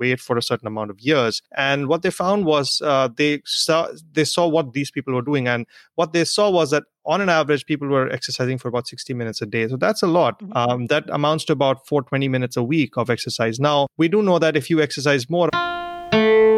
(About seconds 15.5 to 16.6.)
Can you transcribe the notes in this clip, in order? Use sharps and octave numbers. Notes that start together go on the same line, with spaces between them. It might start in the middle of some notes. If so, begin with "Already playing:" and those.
F4
A3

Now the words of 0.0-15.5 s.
weight for a certain amount of years. And what they found was uh, they saw they saw what these people were doing. And what they saw was that on an average, people were exercising for about 60 minutes a day. So that's a lot. Mm-hmm. Um, that amounts to about 420 minutes a week of exercise. Now, we do know that if you exercise more,